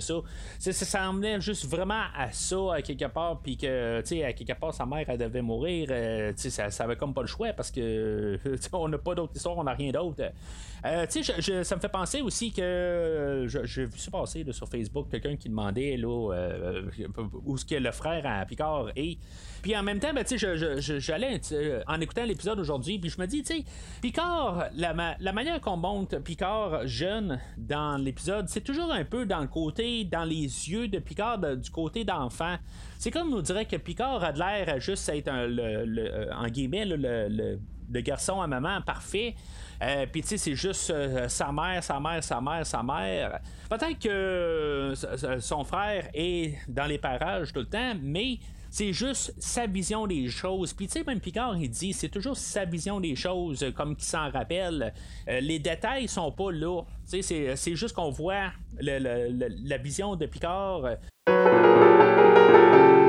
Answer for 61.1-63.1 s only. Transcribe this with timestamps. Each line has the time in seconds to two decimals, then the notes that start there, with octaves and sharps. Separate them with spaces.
61.27 F#3 B4 C#5
61.45 A4 B4
61.52 A#2
61.57 B4
61.63 G#4 A#4
61.75 A#2
61.82 G4 A4
62.00 A#2 G4 A4
62.17 G#4 A#4
62.24 F#3
62.36 G#4 A#4
62.48 A#2
62.54 G4 A4
62.66 G#4
62.73 C#3 G4 A4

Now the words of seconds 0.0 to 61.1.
ça. Ça emmenait juste vraiment à ça à quelque part, puis que à quelque part sa mère elle devait mourir. Euh, ça, ça avait comme pas le choix parce que on n'a pas d'autre histoire, on n'a rien d'autre. Euh, ça me fait penser aussi que j'ai vu ça passer sur Facebook, quelqu'un qui demandait là, où ce que le frère à Picard est. Puis en même temps, ben, j'allais euh, en écoutant l'épisode aujourd'hui, puis je me dis, tu sais, Picard, la, la manière qu'on monte Picard jeune dans l'épisode, c'est toujours un peu dans le côté, dans les yeux de Picard, du côté d'enfant. C'est comme nous dirait que Picard a de l'air juste à être un, le, euh, en guillemets, le, le, garçon à maman parfait. Euh, Puis tu sais, c'est juste sa mère, sa mère, sa mère, sa mère. Peut-être que son frère est dans les parages tout le temps, mais c'est juste sa vision des choses. Puis tu sais, même Picard, il dit, c'est toujours sa vision des choses, euh, comme qu'il s'en rappelle. Euh, les détails sont pas là. C'est, c'est juste qu'on voit la vision de Picard